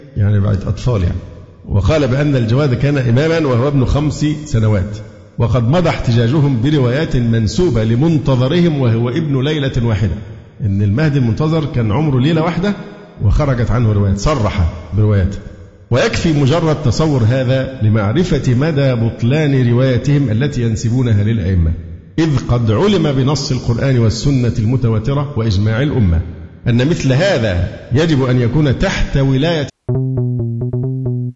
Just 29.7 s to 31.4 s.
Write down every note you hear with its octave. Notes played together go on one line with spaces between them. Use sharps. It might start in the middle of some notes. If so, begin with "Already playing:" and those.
B2
C3
B2
A#2
B2
B2
C3
B2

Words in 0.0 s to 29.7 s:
يعني بعد أطفال يعني. وقال بأن الجواد كان إماما وهو ابن خمس سنوات. وقد مضى احتجاجهم بروايات منسوبة لمنتظرهم وهو ابن ليلة واحدة. إن المهدي المنتظر كان عمره ليلة واحدة وخرجت عنه روايات صرح برواياته. ويكفي مجرد تصور هذا لمعرفة مدى بطلان روايتهم التي ينسبونها للأئمة. إذ قد علم بنص القرآن والسنة المتواترة وإجماع الأمة أن مثل هذا يجب أن يكون تحت ولاية